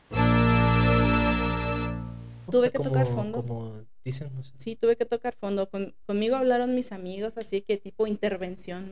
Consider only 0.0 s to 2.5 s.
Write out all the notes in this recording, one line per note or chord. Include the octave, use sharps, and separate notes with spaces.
A#1 A#3 D4 E6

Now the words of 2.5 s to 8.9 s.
o Tuve sea, que tocar fondo. Como dicen. o sea, Sí, tuve que tocar fondo. Con- conmigo hablaron mis amigos, así que tipo intervención.